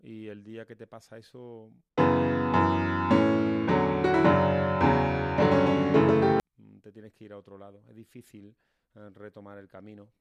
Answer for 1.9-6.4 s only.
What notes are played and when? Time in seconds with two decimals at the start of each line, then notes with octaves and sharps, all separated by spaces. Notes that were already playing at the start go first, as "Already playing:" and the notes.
1.97 F#2 C#3 E3 B3
2.54 F#2 E3
3.10 A2 E3 C#4
3.67 E2 D3 F#3
4.04 F#4
4.14 E4
4.24 F#2 C#3 F#3 D4
4.81 E2 C#3 F#3
5.38 G2 D3 F#3 D4
5.52 C#4
5.66 C#4
5.94 F#2 C#3 E3 A3
6.09 A3
6.22 G4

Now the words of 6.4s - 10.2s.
mm, te tienes que ir a otro lado. Es difícil eh, retomar el camino.